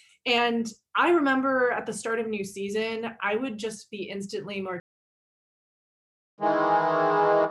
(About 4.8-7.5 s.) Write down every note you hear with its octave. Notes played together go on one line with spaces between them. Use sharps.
D#3 E3 G#3